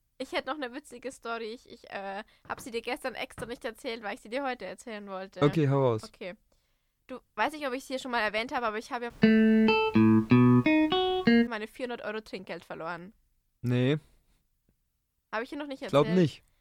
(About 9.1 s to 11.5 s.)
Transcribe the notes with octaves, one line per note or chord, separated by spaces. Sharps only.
A3
A4
A2
B2
D#4
F#4
A#3